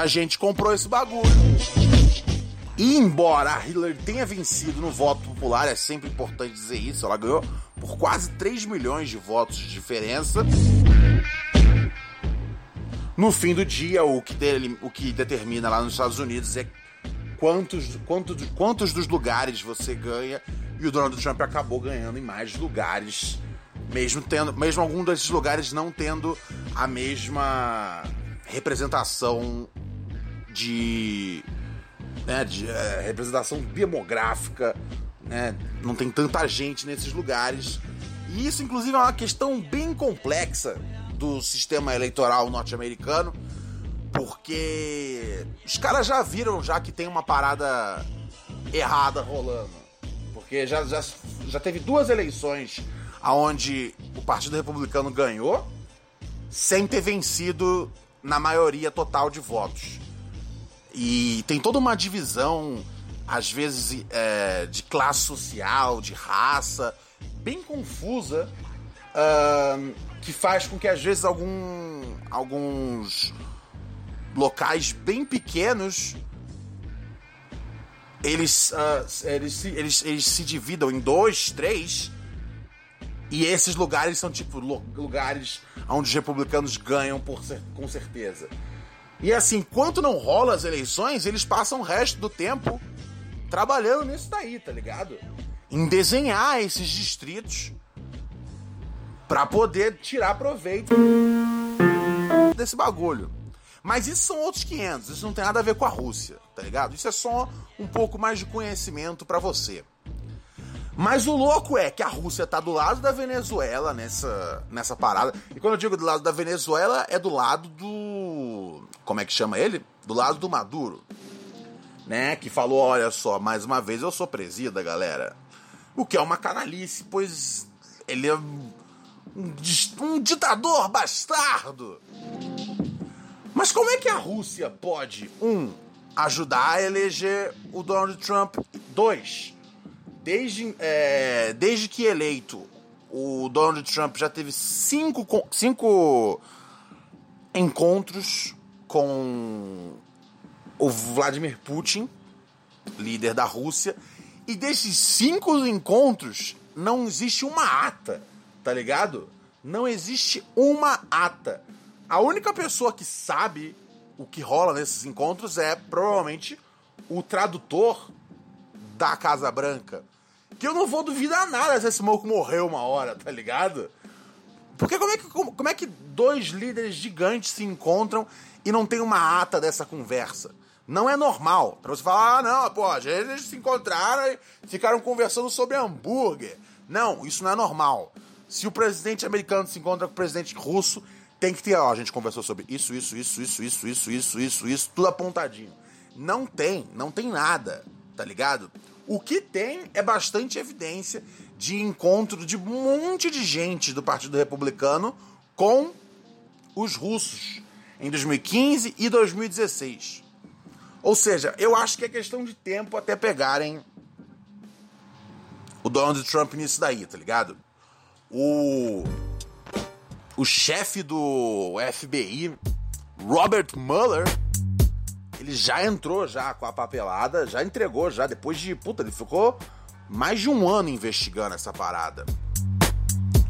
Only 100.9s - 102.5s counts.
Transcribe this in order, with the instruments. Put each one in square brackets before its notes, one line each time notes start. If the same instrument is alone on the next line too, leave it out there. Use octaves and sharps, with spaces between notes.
[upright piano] A#3
F3
E4